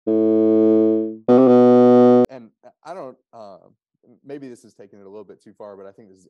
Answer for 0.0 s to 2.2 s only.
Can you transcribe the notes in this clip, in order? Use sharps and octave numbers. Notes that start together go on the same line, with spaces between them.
A2
B2
C3
B2